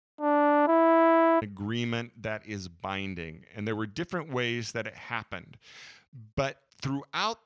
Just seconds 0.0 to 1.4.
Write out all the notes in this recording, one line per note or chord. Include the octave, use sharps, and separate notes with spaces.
D4
E4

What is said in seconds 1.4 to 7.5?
agreement that is binding. And there were different ways that it happened. But throughout